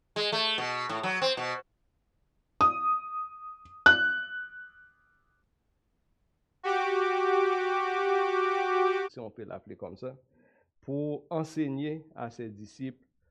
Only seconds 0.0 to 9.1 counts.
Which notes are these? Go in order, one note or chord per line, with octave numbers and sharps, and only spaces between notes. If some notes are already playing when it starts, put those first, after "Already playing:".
G#3
A3
B2
A2
F#3
C4
B2
D#6
F#6
F#4 G4 D6